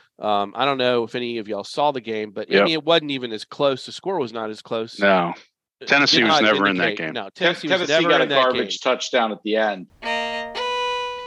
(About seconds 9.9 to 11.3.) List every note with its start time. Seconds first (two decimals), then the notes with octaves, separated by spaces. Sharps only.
10.02 A#3 D#5
10.55 B4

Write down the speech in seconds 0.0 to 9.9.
um I don't know if any of y'all saw the game but I mean it wasn't even as close the score was not as close No. Tennessee was not never in that game. no Ten- Tennessee, was never got a in that game. garbage touchdown at the end.